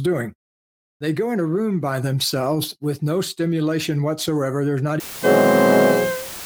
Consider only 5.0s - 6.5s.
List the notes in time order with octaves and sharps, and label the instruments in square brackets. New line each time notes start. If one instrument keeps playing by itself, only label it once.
[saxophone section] B2 E3 F#3 [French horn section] D#3 G#3 C4 [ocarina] G#4 [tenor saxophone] C5